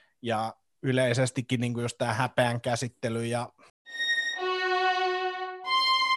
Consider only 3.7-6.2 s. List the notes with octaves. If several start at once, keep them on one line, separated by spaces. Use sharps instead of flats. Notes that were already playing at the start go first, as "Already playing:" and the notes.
A#6
F#4
C6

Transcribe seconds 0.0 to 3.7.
Ja yleisestikin niin kuin just tämä häpeän käsittely ja